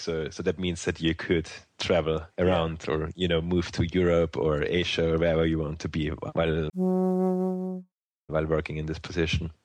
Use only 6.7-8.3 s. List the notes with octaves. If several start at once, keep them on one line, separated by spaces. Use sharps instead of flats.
F#3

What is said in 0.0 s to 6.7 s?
So, so that means that you could travel around yeah. or you know move to Europe or Asia or wherever you want to be while